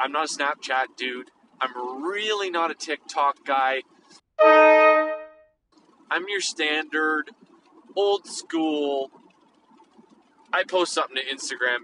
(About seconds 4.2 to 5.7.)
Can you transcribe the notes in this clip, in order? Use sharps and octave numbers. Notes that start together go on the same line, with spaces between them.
D#4 A4 D#5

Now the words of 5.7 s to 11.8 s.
I'm your standard, old school. I post something to Instagram.